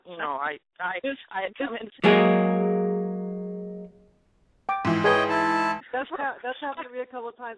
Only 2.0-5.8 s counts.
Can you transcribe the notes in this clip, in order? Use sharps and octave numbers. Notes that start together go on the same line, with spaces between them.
F#3 G#3 A#3 G#4
G5 D6
G#2 E3
G#4 B4 C#5 D#5 G5
E4 A5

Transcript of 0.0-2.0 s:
You know, I I I had come in.